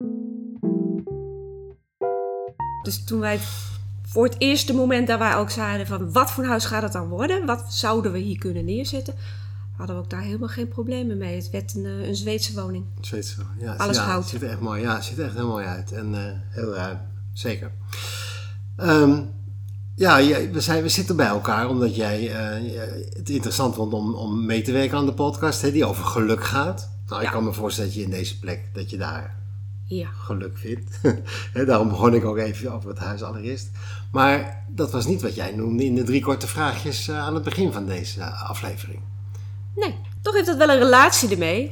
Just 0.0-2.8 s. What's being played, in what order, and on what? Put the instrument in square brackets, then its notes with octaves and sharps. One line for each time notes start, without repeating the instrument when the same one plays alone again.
[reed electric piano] A3 B3
F3 G3 A3 E4 G4
C#2 G4
G4 B4 F5
C#2 A#5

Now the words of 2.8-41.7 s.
Dus toen wij voor het eerste moment dat wij ook zeiden van wat voor huis gaat het dan worden? Wat zouden we hier kunnen neerzetten? Hadden we ook daar helemaal geen problemen mee. Het werd een, een Zweedse woning. Een Zweedse woning, ja. Alles ja. Het ziet er echt mooi, ja, het ziet er echt heel mooi uit. En uh, heel ruim, zeker. Um, ja, we, zijn, we zitten bij elkaar omdat jij uh, het interessant vond om, om mee te werken aan de podcast, hè, die over geluk gaat. Nou, ja. ik kan me voorstellen dat je in deze plek, dat je daar ja. geluk vindt. Daarom begon ik ook even over het huis allereerst. Maar dat was niet wat jij noemde in de drie korte vraagjes aan het begin van deze aflevering. Nee, toch heeft dat wel een relatie ermee.